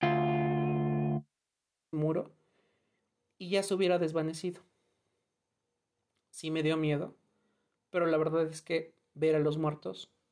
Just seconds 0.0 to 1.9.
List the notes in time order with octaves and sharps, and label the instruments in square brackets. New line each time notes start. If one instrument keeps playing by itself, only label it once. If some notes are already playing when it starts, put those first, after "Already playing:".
[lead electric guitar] D2 F4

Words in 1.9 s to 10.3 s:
muro y ya se hubiera desvanecido. Sí me dio miedo, pero la verdad es que ver a los muertos